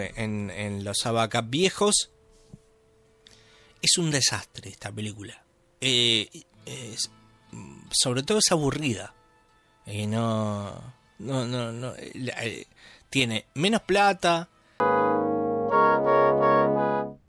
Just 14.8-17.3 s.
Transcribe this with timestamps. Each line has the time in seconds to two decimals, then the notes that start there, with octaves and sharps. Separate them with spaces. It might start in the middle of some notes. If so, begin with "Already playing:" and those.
Already playing: G#2 D#3 A#3 C#4 G#4 B4
15.70 C#2 C#3 G#3 B3 A#4 C#5
16.06 A#4 C#5
16.40 A#4 C#5
16.76 G#4 B4